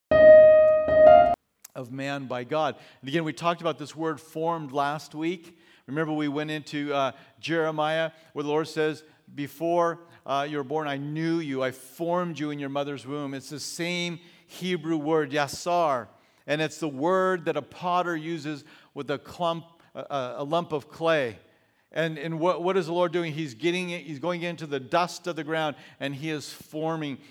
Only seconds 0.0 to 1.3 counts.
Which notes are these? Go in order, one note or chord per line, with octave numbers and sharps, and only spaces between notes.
D#5
D#5
F5